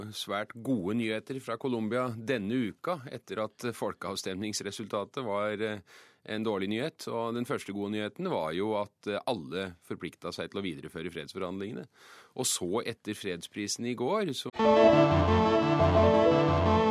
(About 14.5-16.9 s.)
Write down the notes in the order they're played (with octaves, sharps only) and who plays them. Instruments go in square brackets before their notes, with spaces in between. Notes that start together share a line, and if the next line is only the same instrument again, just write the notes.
[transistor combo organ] A3
[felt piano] D5
[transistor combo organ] E4
[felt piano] E5
[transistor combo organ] D3 [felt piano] D5
[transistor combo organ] F2
A3
E4
D3
[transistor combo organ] F2 [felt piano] E5
[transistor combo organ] A3 [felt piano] E5
[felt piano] D5
[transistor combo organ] E4
[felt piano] B4
[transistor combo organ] D3
F2
A3